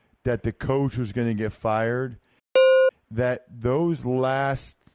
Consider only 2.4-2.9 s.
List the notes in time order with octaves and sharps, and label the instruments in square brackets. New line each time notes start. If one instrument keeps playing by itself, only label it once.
[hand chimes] C5